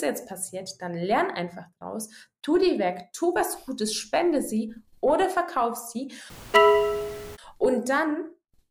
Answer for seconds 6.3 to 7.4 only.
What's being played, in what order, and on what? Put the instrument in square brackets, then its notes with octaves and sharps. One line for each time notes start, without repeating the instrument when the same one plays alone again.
[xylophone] G#4 E5 B5 E6 B6 F7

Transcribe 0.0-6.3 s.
jetzt passiert. Dann lern einfach draus. Tu die weg. Tu was Gutes. Spende sie oder verkauf sie.